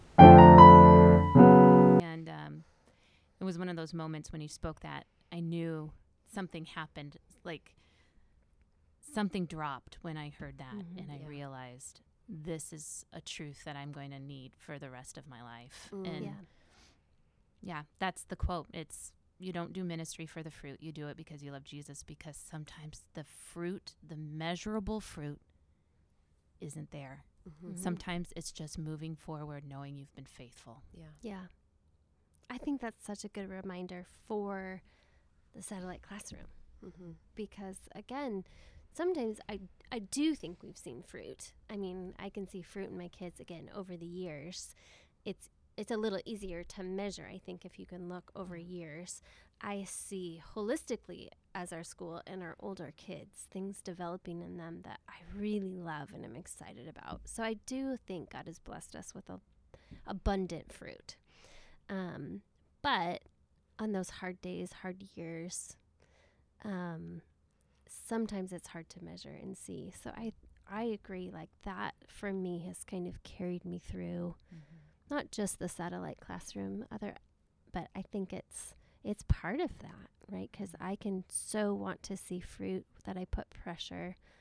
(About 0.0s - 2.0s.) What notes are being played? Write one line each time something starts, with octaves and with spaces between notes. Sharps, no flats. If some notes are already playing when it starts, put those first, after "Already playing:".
F2 D3 F3 A3 D4 G5
A#5
B5
C#3 F#3 B3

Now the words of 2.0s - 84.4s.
And um, it was one of those moments when he spoke that I knew something happened, like something dropped when I heard that, Mhm. and I Yeah. realized this is a truth that I'm going to need for the rest of my life. Mm. And yeah. Yeah, that's the quote. It's you don't do ministry for the fruit. You do it because you love Jesus because sometimes the fruit, the measurable fruit isn't there. Mhm. Mhm. Sometimes it's just moving forward knowing you've been faithful. Yeah. Yeah. I think that's such a good reminder for the satellite classroom. Mm-hmm. because again sometimes I, I do think we've seen fruit i mean i can see fruit in my kids again over the years it's it's a little easier to measure, I think, if you can look over years. I see holistically as our school and our older kids, things developing in them that I really love and am excited about. So I do think God has blessed us with a abundant fruit. Um, but on those hard days, hard years, um, sometimes it's hard to measure and see. So I I agree. Like that for me has kind of carried me through, not just the satellite classroom, other, but I think it's it's part of that, right? Because I can so want to see fruit that I put pressure